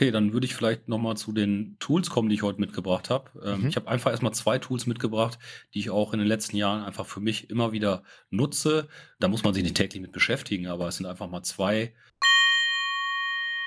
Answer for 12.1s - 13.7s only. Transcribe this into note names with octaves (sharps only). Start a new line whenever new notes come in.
C#6 A#6 G7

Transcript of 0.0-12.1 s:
Okay, dann würde ich vielleicht nochmal zu den Tools kommen, die ich heute mitgebracht habe. Ähm, mhm. Ich habe einfach erstmal zwei Tools mitgebracht, die ich auch in den letzten Jahren einfach für mich immer wieder nutze. Da muss man sich nicht täglich mit beschäftigen, aber es sind einfach mal zwei